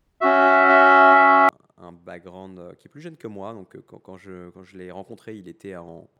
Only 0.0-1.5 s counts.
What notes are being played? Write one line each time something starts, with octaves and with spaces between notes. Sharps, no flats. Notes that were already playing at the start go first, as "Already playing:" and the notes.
C#4 F#4 E5
E5
E5